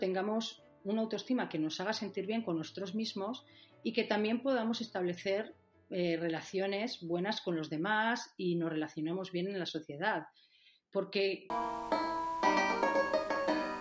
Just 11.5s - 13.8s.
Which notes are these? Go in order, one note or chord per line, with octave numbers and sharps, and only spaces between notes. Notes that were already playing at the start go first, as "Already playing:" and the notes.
Already playing: E3 A#3
E4
G3 B3 D#4 G4
G4
A#4
C#5
C#5
D#5
C#5
G3 B3 D#4 D#5